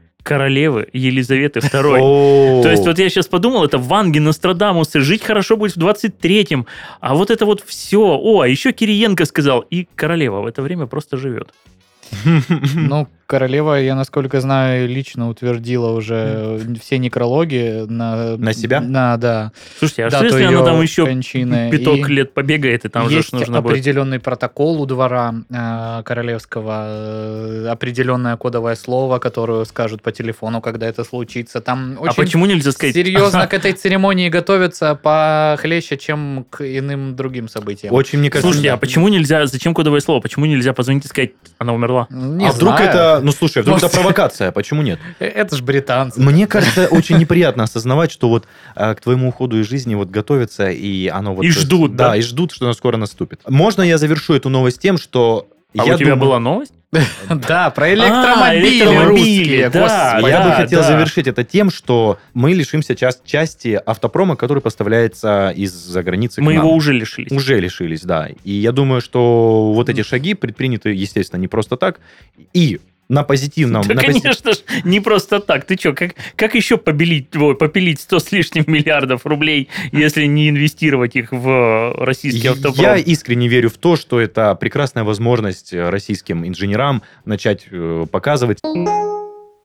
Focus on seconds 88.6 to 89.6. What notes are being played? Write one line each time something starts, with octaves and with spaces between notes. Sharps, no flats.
D#4
F3
G#4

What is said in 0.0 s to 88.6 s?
королевы Елизаветы II. То есть вот я сейчас подумал, это Ванги, Нострадамусы, жить хорошо будет в 23-м, а вот это вот все. О, а еще Кириенко сказал, и королева в это время просто живет. Ну, королева, я насколько знаю, лично утвердила уже все некрологи на... На себя? На, да. Слушайте, а дату что если она там еще кончины. пяток И лет побегает, и там же нужно будет... определенный протокол у двора э, королевского, э, определенное кодовое слово, которое скажут по телефону, когда это случится. Там А очень почему нельзя сказать? серьезно к этой церемонии готовятся похлеще, чем к иным другим событиям. Очень, мне кажется... Слушайте, а почему нельзя, зачем кодовое слово? Почему нельзя позвонить и сказать, она умерла? Не а вдруг знаю. это... Ну, слушай, вдруг Может- это провокация, почему нет? Это ж британцы. Мне кажется, очень неприятно осознавать, что вот а, к твоему уходу из жизни вот готовятся, и оно вот... И ждут, да? да? и ждут, что оно скоро наступит. Можно я завершу эту новость тем, что... А у тебя была новость? Да, про электромобили, электромобили, да. я бы хотел завершить это тем, что мы лишимся час- части автопрома, который поставляется из-за границы Мы его уже лишились. Уже лишились, да. И я думаю, что вот эти шаги предприняты, естественно, не просто так. И на позитивном... Да, на пози- конечно ж, не просто так. Ты что, как, как еще побелить, ой, попилить 100 с лишним миллиардов рублей, если не инвестировать их в российский автопром? Я искренне верю в то, что это прекрасная возможность э, российским инженерам начать э, показывать